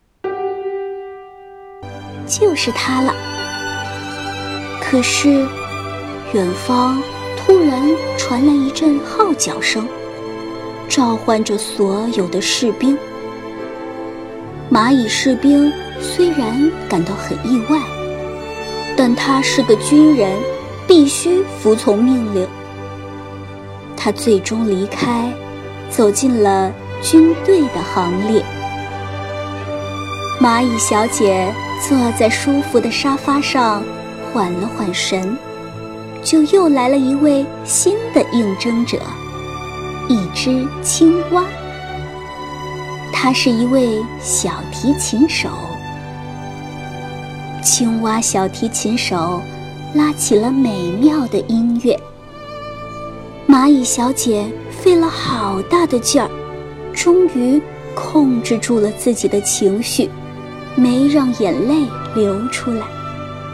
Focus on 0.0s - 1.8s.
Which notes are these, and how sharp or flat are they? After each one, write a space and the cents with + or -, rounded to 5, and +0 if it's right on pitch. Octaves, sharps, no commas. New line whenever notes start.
G4 +0 F#5 +0